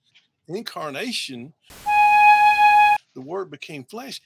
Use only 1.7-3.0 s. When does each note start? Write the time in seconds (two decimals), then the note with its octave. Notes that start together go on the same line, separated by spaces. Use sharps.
1.86 G#5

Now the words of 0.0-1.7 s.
Incarnation,